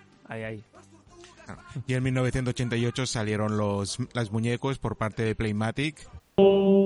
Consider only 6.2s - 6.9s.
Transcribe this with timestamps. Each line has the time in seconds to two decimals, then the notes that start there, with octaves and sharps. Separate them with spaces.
6.38 G3